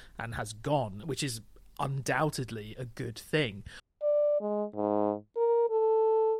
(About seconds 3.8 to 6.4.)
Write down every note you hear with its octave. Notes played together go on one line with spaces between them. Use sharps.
D5
G#3
G#2
A#4
A4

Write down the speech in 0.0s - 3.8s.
and has gone, which is undoubtedly a good thing.